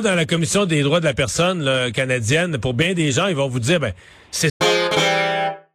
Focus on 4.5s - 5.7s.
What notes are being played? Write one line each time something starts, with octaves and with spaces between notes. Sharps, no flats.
F3 G#3
G#3
E3 G3